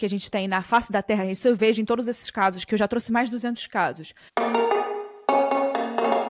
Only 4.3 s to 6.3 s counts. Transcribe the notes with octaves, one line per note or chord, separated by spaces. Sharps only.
A#3
A#4
G#4
C#4
C#4
A#3
A#3
C#4
A#3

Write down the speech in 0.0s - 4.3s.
que a gente tem na face da Terra, isso eu vejo em todos esses casos, que eu já trouxe mais de 200 casos.